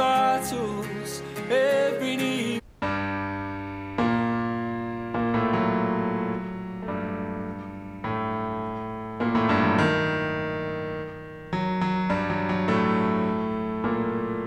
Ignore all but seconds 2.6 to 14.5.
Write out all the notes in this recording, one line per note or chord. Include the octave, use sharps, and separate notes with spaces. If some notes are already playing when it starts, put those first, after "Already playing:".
G2 G3
A#2 A#3
A#2 A#3
A2 A3
F#3
A3
G2 G3
A2 A3
A#2 A#3
A2 A3
G2 G3
F#3
D#3
F#3
F#3
G2 G3
F#3
F#3
A2 A3
A#2 A#3